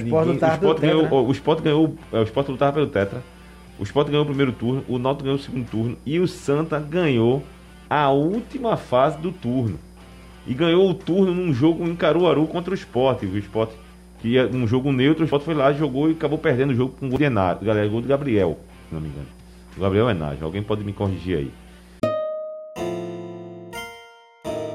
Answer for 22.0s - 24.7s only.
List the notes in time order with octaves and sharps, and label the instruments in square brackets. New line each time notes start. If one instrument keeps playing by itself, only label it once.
[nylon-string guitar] D#5
[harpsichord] A2 F3 B3
A#4 F5 C6
F#2 A2 D#3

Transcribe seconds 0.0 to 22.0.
O Sport Ninguém, o Sport ganhou, tetra, né? o Sport ganhou, é, o Sport lutava pelo Tetra. O Sport ganhou o primeiro turno, o Náutico ganhou o segundo turno e o Santa ganhou a última fase do turno. E ganhou o turno num jogo em Caruaru contra o Sport. O Sport, que é um jogo neutro, o Sport foi lá, jogou e acabou perdendo o jogo com o gol de galera, gol de Gabriel, se não me engano. O Gabriel Enário, alguém pode me corrigir aí.